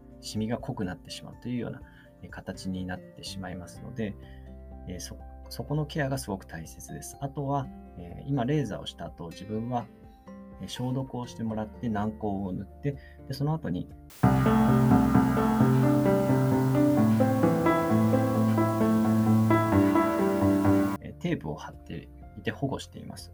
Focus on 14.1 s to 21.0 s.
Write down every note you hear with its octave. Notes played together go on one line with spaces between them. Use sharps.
C2
A3
C3
C2
C2
A3
C3
D4
G3
C3
C3
D4
A2
C4
E3
E4
A2
C4
A2
E4
A3
A2
A2
E4
G2
E4
G3
G2
G2